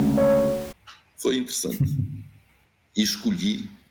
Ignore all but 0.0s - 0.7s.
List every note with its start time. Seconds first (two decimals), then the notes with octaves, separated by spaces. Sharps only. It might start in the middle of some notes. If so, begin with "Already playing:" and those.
Already playing: D2 C#3 G#3
0.17 C#5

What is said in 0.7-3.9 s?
Foi interessante. E escolhi